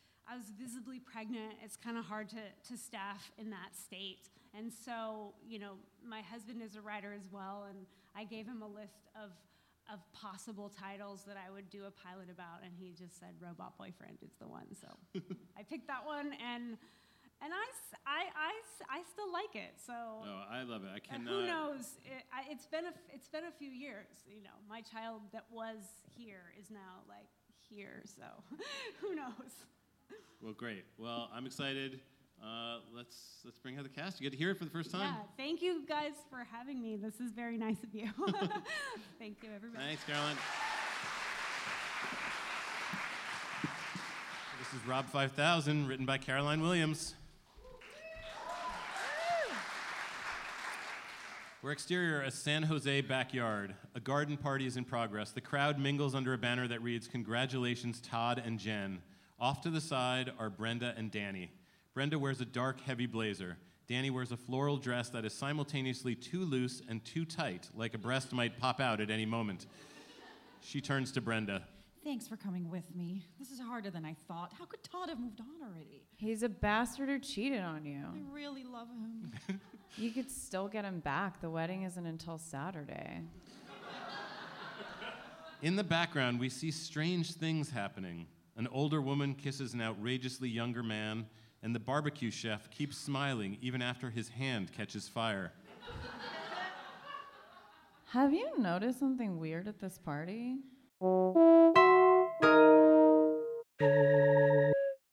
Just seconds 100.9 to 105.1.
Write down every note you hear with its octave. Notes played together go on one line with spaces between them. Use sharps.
F#3
E4
F#4 E5 C6
D#4 G#4 A#4 D#6
D3 A4 C#5 A#5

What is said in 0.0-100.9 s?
I was visibly pregnant. It's kind of hard to, to staff in that state. And so, you know, my husband is a writer as well, and I gave him a list of, of possible titles that I would do a pilot about, and he just said Robot Boyfriend is the one. So I picked that one, and, and I I I still like it. So Oh, I love it. I cannot. who knows? It, I, it's been a f- it's been a few years. You know, my child that was here is now like here. So, who knows? Well, great. Well, I'm excited. Uh, let's let's bring out the cast. You get to hear it for the first time. Yeah. Thank you guys for having me. This is very nice of you. thank you, everybody. Thanks, Caroline. This is Rob 5000, written by Caroline Williams. We're exterior a San Jose backyard. A garden party is in progress. The crowd mingles under a banner that reads, Congratulations, Todd and Jen. Off to the side are Brenda and Dani. Brenda wears a dark, heavy blazer. Dani wears a floral dress that is simultaneously too loose and too tight, like a breast might pop out at any moment. She turns to Brenda. Thanks for coming with me. This is harder than I thought. How could Todd have moved on already? He's a bastard who cheated on you. I really love him. You could still get him back. The wedding isn't until Saturday. In the background, we see strange things happening. An older woman kisses an outrageously younger man, and the barbecue chef keeps smiling even after his hand catches fire. Have you noticed something weird at this party?